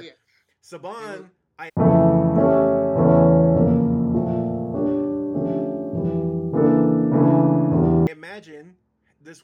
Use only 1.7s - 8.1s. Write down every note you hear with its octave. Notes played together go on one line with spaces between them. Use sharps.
F2 C#3 E3 A3 E4
A3 C#4 G4
E2 C#3 E3 A3 C#4
F2 C#3 F3 A#3
A#2 F3 A3
G3 D4 G4 C#5
D3 F3 A3 C#4 G4
F2 E3 G3
C#3 E3 A#3 D4 A4
C#3 E3 A3 D4
E2 E3 G3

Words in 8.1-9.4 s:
imagine this